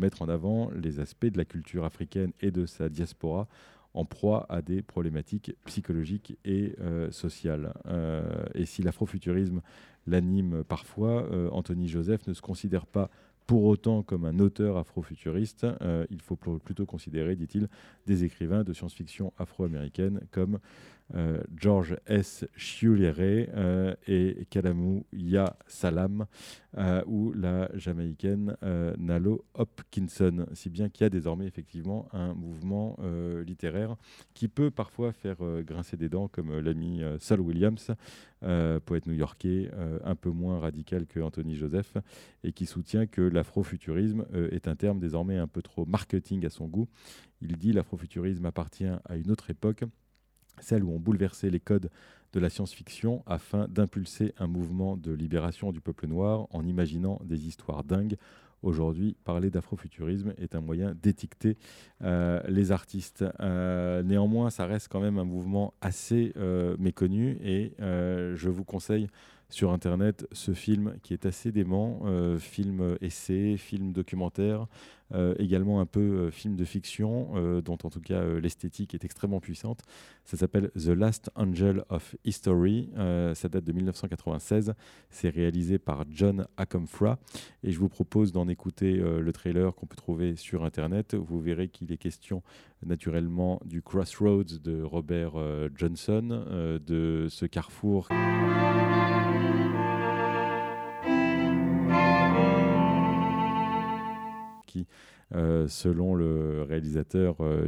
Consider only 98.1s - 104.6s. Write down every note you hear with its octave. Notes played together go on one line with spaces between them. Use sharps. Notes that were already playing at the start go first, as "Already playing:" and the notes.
Already playing: A2 F3 E4 G4
D4 F4
D4 F4
C4 E4
A#3 D4
E2 C3 F3 C4 E4
D4 F4
G3 A#3
A3